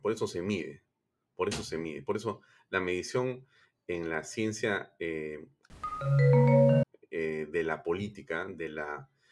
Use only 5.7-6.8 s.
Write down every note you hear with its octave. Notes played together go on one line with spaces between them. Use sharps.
D#6
C#3
B4
A#3
C#5
D#3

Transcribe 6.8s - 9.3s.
eh, de la política, de la,